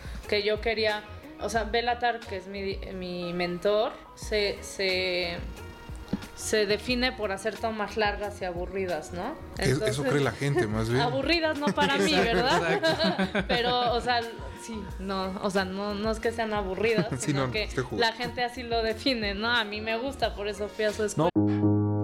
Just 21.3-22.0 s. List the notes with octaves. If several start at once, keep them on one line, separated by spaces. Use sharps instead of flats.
G#2
G#2